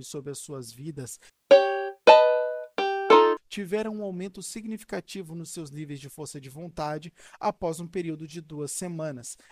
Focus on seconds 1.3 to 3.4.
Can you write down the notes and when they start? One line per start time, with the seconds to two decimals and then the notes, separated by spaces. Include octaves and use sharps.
1.51 G4 C#5
2.07 B4 D#5 A5
2.78 G4
3.10 D#4 F4 A4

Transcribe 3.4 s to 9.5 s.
tiveram um aumento significativo nos seus níveis de força de vontade após um período de duas semanas,